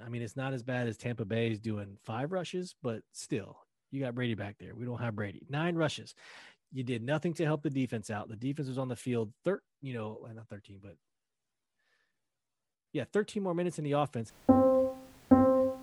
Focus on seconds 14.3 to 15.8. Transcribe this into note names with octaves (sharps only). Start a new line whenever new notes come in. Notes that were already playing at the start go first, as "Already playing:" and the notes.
C4
C4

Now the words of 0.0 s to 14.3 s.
I mean, it's not as bad as Tampa Bay is doing five rushes, but still, you got Brady back there. We don't have Brady. Nine rushes. You did nothing to help the defense out. The defense was on the field, thir- you know, not 13, but yeah, 13 more minutes in the offense.